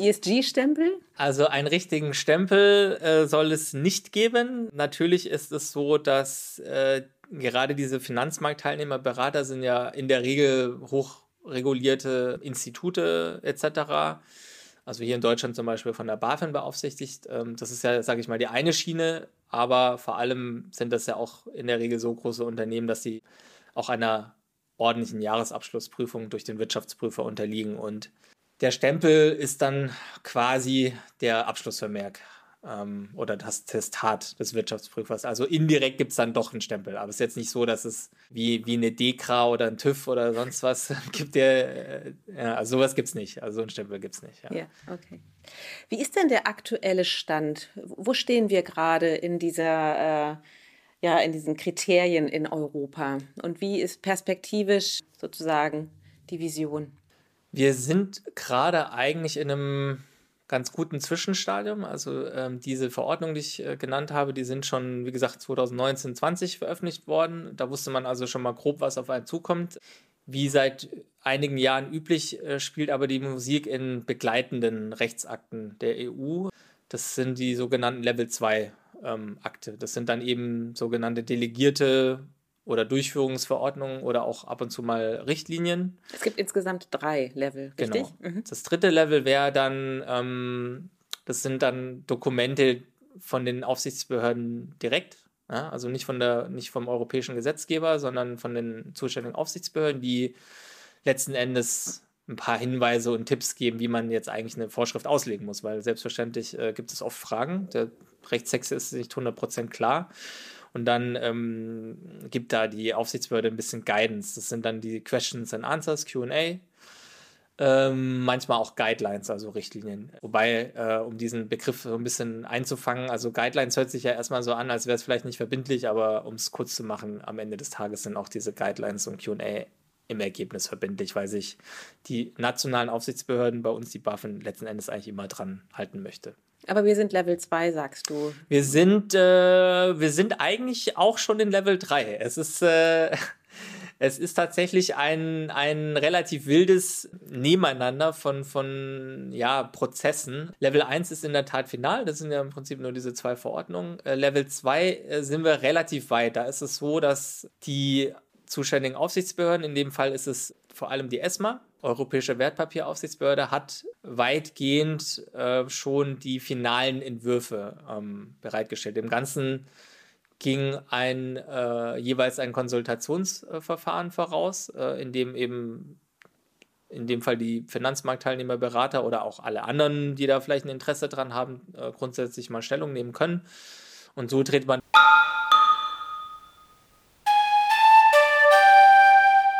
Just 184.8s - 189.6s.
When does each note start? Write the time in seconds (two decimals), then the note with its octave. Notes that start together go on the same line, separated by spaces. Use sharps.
184.94 A5 D#6 F6
185.52 D#6
187.26 G#5
187.70 A5
188.13 D5
188.51 G5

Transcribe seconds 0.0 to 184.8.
ESG-Stempel? Also einen richtigen Stempel äh, soll es nicht geben. Natürlich ist es so, dass äh, gerade diese Finanzmarktteilnehmer, Berater sind ja in der Regel hochregulierte Institute etc. Also hier in Deutschland zum Beispiel von der BaFin beaufsichtigt. Ähm, das ist ja, sage ich mal, die eine Schiene, aber vor allem sind das ja auch in der Regel so große Unternehmen, dass sie auch einer ordentlichen Jahresabschlussprüfung durch den Wirtschaftsprüfer unterliegen. Und der Stempel ist dann quasi der Abschlussvermerk ähm, oder das Testat des Wirtschaftsprüfers. Also indirekt gibt es dann doch einen Stempel. Aber es ist jetzt nicht so, dass es wie, wie eine DEKRA oder ein TÜV oder sonst was gibt. Der, äh, ja, also sowas gibt es nicht. Also so einen Stempel gibt es nicht. Ja. ja, okay. Wie ist denn der aktuelle Stand? Wo stehen wir gerade in dieser... Äh ja, in diesen Kriterien in Europa? Und wie ist perspektivisch sozusagen die Vision? Wir sind gerade eigentlich in einem ganz guten Zwischenstadium. Also ähm, diese Verordnungen, die ich äh, genannt habe, die sind schon, wie gesagt, 2019, 20 veröffentlicht worden. Da wusste man also schon mal grob, was auf einen zukommt. Wie seit einigen Jahren üblich, äh, spielt aber die Musik in begleitenden Rechtsakten der EU. Das sind die sogenannten Level 2 ähm, Akte. Das sind dann eben sogenannte delegierte oder Durchführungsverordnungen oder auch ab und zu mal Richtlinien. Es gibt insgesamt drei Level, richtig? Genau. Mhm. Das dritte Level wäre dann, ähm, das sind dann Dokumente von den Aufsichtsbehörden direkt, ja, also nicht von der, nicht vom europäischen Gesetzgeber, sondern von den zuständigen Aufsichtsbehörden, die letzten Endes ein paar Hinweise und Tipps geben, wie man jetzt eigentlich eine Vorschrift auslegen muss, weil selbstverständlich äh, gibt es oft Fragen. Der Rechtstext ist nicht 100% klar. Und dann ähm, gibt da die Aufsichtsbehörde ein bisschen Guidance. Das sind dann die Questions and Answers, QA. Ähm, manchmal auch Guidelines, also Richtlinien. Wobei, äh, um diesen Begriff so ein bisschen einzufangen, also Guidelines hört sich ja erstmal so an, als wäre es vielleicht nicht verbindlich, aber um es kurz zu machen, am Ende des Tages sind auch diese Guidelines und QA im Ergebnis verbindlich, weil sich die nationalen Aufsichtsbehörden bei uns, die BaFin, letzten Endes eigentlich immer dran halten möchte. Aber wir sind Level 2, sagst du. Wir sind, äh, wir sind eigentlich auch schon in Level 3. Es ist, äh, es ist tatsächlich ein, ein relativ wildes Nebeneinander von, von ja, Prozessen. Level 1 ist in der Tat final, das sind ja im Prinzip nur diese zwei Verordnungen. Äh, Level 2 äh, sind wir relativ weit. Da ist es so, dass die zuständigen Aufsichtsbehörden, in dem Fall ist es vor allem die ESMA, Europäische Wertpapieraufsichtsbehörde, hat weitgehend äh, schon die finalen Entwürfe ähm, bereitgestellt. Im Ganzen ging ein äh, jeweils ein Konsultationsverfahren voraus, äh, in dem eben in dem Fall die Finanzmarktteilnehmer, Berater oder auch alle anderen, die da vielleicht ein Interesse dran haben, äh, grundsätzlich mal Stellung nehmen können. Und so dreht man